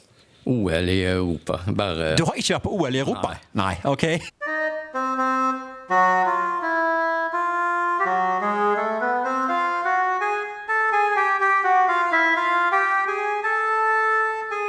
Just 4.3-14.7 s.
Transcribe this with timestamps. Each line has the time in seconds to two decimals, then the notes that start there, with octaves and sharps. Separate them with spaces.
4.41 D5
4.46 D#4 D#5
4.94 C4 C5
5.18 C4 C5
5.90 F#3 F#4
6.26 F4
6.62 E4
7.33 F4
7.99 G4
8.05 F#3 F#4
8.41 G#3 G#4
8.77 A3 A4
9.01 B3 B4
9.24 C4 C5
9.48 F4 F5
9.85 F#4 F#5
10.21 G#4 G#5
10.68 A4 A5
10.92 G#4 G#5
11.12 G#5
11.16 G4 G5
11.40 G4 G5
11.64 F#4 F#5
11.88 F4 F5
12.05 F5
12.12 E4 E5
12.36 F4 F5
12.72 G4 G5
13.08 G#4 G#5
13.43 A4 A5
14.51 G#4 G#5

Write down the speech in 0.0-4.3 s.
OL i Europa. Bare, Du har ikke vært på OL i Europa? Nei. ok.